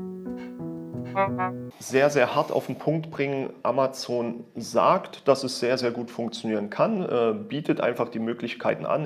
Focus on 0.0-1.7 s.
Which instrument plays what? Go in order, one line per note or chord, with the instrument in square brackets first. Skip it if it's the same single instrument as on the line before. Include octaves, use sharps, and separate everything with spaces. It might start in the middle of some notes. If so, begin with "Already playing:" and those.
Already playing: [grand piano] F#3
B3
E3
B2
[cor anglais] G3
[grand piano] B2
[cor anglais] F#3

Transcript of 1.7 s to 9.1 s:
sehr, sehr hart auf den Punkt bringen. Amazon sagt, dass es sehr, sehr gut funktionieren kann, äh, bietet einfach die Möglichkeiten an